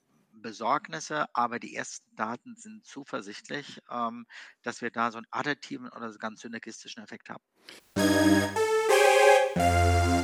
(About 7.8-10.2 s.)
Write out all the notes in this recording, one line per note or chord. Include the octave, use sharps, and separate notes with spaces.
G2 D#4 G#6
A4
G4 G#4 C5 C#5 G5 G#5
F2 F5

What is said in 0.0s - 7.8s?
Besorgnisse, aber die ersten Daten sind zuversichtlich, ähm, dass wir da so einen additiven oder ganz synergistischen Effekt haben.